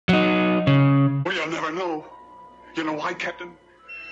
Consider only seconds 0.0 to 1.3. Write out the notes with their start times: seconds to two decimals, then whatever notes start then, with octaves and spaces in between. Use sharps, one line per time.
0.09 F#3 D#4
0.67 C#3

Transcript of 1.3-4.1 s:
Well, it. you'll never know. You know why, Captain?